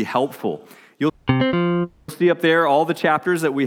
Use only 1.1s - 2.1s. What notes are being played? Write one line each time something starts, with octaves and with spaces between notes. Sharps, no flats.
C3
C4
F3